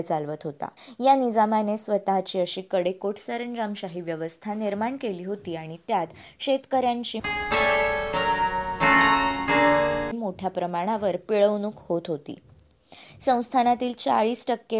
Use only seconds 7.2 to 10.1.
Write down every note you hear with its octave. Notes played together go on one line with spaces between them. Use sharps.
G#4
G3 A4 C#5 E5 G#5
F#3 A#4
F#3 A3 C#4 F4 F#4 A4
A#5
D3 A#3 F#4 G#4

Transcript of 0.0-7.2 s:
चालवत होता. या निजामाने स्वतःची अशी कडेकोट सरंजामशाही व्यवस्था निर्माण केली होती आणि त्यात शेतकऱ्यांची